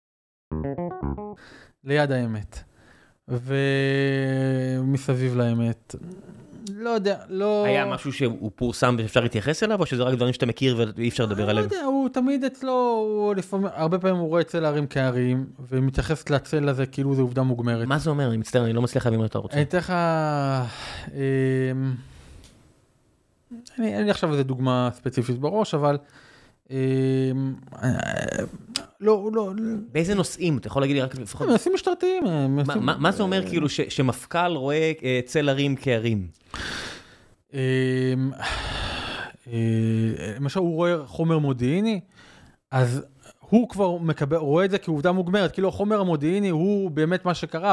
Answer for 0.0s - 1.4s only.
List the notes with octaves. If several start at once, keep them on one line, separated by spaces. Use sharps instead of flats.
D#2
C#3
F3
F#4
C#2
G#3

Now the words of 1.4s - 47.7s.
ליד האמת. ומסביב לאמת. לא יודע, לא... היה משהו שהוא פורסם ואפשר להתייחס אליו, או שזה רק דברים שאתה מכיר ואי אפשר לדבר לא עליהם? יודע, הוא תמיד אצלו, הוא לפעמים, הרבה פעמים הוא רואה צל הרים כהרים, ומתייחס לצל הזה כאילו זו עובדה מוגמרת. מה זה אומר? אני מצטער, אני לא מצליח להבין מה אתה רוצה. אני אתן לך... אין לי עכשיו איזה דוגמה ספציפית בראש, אבל... אמ, אה, לא, לא, באיזה נושאים? אתה יכול להגיד לי רק לפחות... מנסים משטרתיים. אה, מה- זה אומר כאילו שמפכ"ל רואה אה, צל הרים כהרים? אמ, אה, למשל הוא רואה חומר מודיעיני, אז הוא כבר מקבל, רואה את זה כעובדה מוגמרת, כאילו החומר המודיעיני הוא באמת מה שקרה,